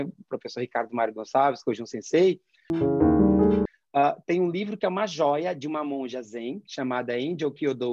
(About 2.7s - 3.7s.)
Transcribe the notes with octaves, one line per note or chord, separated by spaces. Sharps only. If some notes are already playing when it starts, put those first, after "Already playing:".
Already playing: E3
C#3
D#2
G3
A3 G#4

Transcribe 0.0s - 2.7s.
O professor Ricardo Mário Gonçalves, Kojun Sensei,